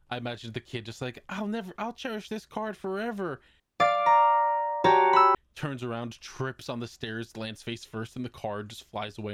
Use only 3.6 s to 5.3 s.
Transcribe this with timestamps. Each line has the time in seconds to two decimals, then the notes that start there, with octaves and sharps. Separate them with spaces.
3.80 D5 F5 D6 A6 C7
4.06 A#5
4.84 F#4 G4 C#5 A5 A#5
5.13 B5 E6